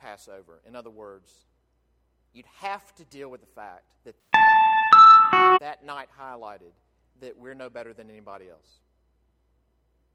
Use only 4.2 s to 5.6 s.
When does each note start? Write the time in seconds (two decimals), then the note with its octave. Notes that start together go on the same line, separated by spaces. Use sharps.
4.34 A5
4.93 E6
5.33 F#4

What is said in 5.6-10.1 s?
that night highlighted that we're no better than anybody else.